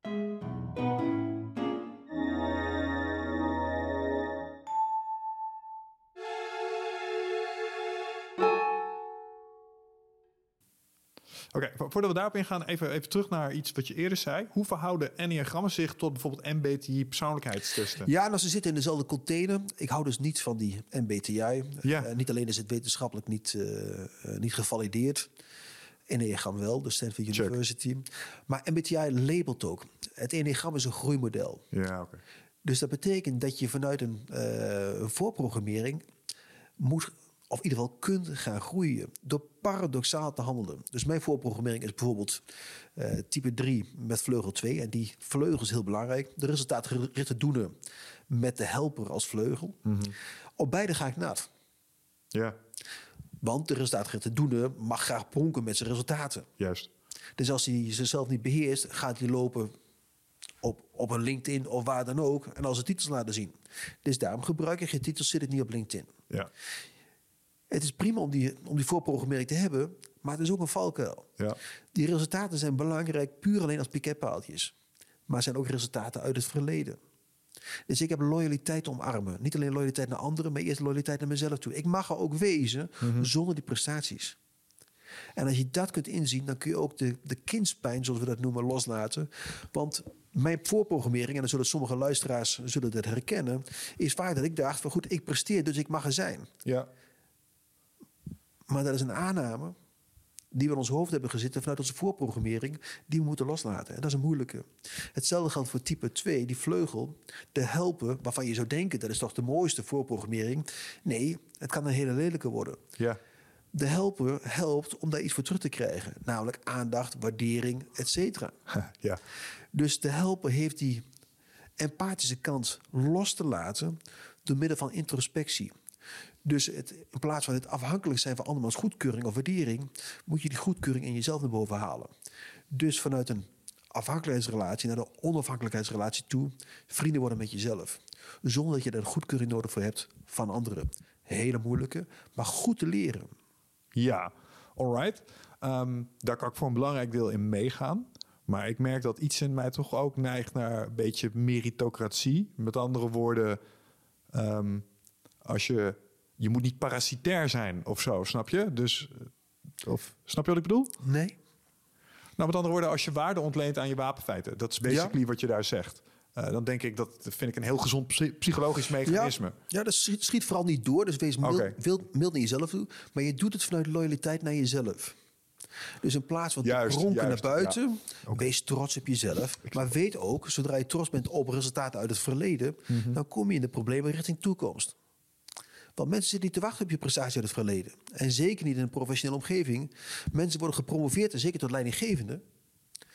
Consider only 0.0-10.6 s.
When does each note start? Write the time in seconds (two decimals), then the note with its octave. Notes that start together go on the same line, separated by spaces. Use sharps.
0.05 G#3 E5
0.41 B1 E2
0.76 B2 B3 D#4 B4
0.98 A2 C#4 E4
1.57 A#3 C#4 D4 F4 G#4
2.06 E2 C#4 D#4 A6 A#6
4.67 A5
6.14 F#4 A4 F5 G#5 A5
8.38 F#4 A4 G#5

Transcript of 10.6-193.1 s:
Oké, vo- voordat we daarop ingaan, even, even terug naar iets wat je eerder zei. Hoe verhouden enneagrammen zich tot bijvoorbeeld MBTI persoonlijkheidstesten? Ja, als ze zitten in dezelfde container. Ik hou dus niet van die MBTI. Ja. Eh, niet alleen is het wetenschappelijk niet, eh, niet gevalideerd. Enneagram wel, de Stanford Check. University. Maar MBTI labelt ook. Het enneagram is een groeimodel. Ja, oké. Dus dat betekent dat je vanuit een voorprogrammering moet, of in ieder geval kunt gaan groeien. Door paradoxaal te handelen. Dus mijn voorprogrammering is bijvoorbeeld eh, type 3 met vleugel 2. En die vleugel is heel belangrijk. De resultaatgerichte doenen met de helper als vleugel. Op beide ga ik nat. Ja, Want de resultaatgerichte doenen mag graag pronken met zijn resultaten. juist. Dus als hij zichzelf niet beheerst, gaat hij lopen op, op een LinkedIn of waar dan ook. En als ze titels laten zien. Dus daarom gebruik ik geen titels, zit het niet op LinkedIn. Ja, Het is prima om die, om die voorprogrammering te hebben, maar het is ook een valkuil. ja. Die resultaten zijn belangrijk puur alleen als piketpaaltjes. Maar zijn ook resultaten uit het verleden. Dus ik heb loyaliteit omarmen. Niet alleen loyaliteit naar anderen, maar eerst loyaliteit naar mezelf toe. Ik mag er ook wezen zonder die prestaties. En als je dat kunt inzien, dan kun je ook de, de kindspijn, zoals we dat noemen, loslaten. Want Mijn voorprogrammering, en dan zullen sommige luisteraars zullen dat herkennen, is vaak dat ik dacht van goed, ik presteer, dus ik mag er zijn. Ja. Maar dat is een aanname die we in ons hoofd hebben gezitten vanuit onze voorprogrammering, die we moeten loslaten. En dat is een moeilijke. Hetzelfde geldt voor type 2, die vleugel, de helpen, waarvan je zou denken dat is toch de mooiste voorprogrammering. Nee, het kan een hele lelijke worden. Ja. De helper helpt om daar iets voor terug te krijgen, namelijk aandacht, waardering, et cetera. Ja. Dus de helper heeft die empathische kant los te laten door middel van introspectie. Dus het, in plaats van het afhankelijk zijn van andermans goedkeuring of waardering, moet je die goedkeuring in jezelf naar boven halen. Dus vanuit een afhankelijkheidsrelatie naar de onafhankelijkheidsrelatie toe, vrienden worden met jezelf. Zonder dat je daar goedkeuring nodig voor hebt van anderen. Hele moeilijke, maar goed te leren. Ja, alright. Ehm, daar kan ik voor een belangrijk deel in meegaan. Maar ik merk dat iets in mij toch ook neigt naar een beetje meritocratie. Met andere woorden, ehm, als je, je moet niet parasitair zijn of zo, snap je? Dus, eh, of, snap je wat ik bedoel? Nee? Nou, met andere woorden, als je waarde ontleent aan je wapenfeiten, dat is basically wat je daar zegt. Uh, dan denk ik dat vind ik een heel gezond psychologisch mechanisme. Ja, ja dat schiet, schiet, vooral niet door. Dus wees mild, okay. mild, mild naar jezelf toe. Maar je doet het vanuit loyaliteit naar jezelf. Dus in plaats van juist, ronken naar buiten, ja. okay. wees trots op jezelf. Maar weet ook, zodra je trots bent op resultaten uit het verleden, mm -hmm. dan kom je in de problemen richting toekomst. Want mensen zitten niet te wachten op je prestatie uit het verleden. En zeker niet in een professionele omgeving. Mensen worden gepromoveerd en zeker tot leidinggevende.